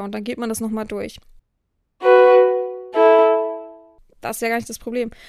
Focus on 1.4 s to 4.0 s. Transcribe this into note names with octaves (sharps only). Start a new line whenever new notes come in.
F#4 B4
E4 A4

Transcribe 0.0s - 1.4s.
Und dann geht man das nochmal durch.